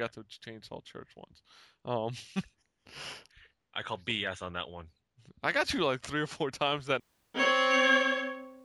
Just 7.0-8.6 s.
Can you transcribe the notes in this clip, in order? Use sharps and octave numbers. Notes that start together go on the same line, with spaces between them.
C4 C#5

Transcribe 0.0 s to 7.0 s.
got to chainsaw church once. Um, I call BS on that one. I got you like three or four times that